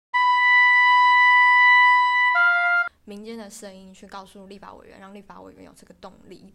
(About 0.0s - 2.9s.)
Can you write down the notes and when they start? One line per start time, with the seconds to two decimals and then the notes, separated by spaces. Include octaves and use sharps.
0.14 B5
2.35 F5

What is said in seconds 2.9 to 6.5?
民间的声音去告诉立法委员，让立法委员有这个动力。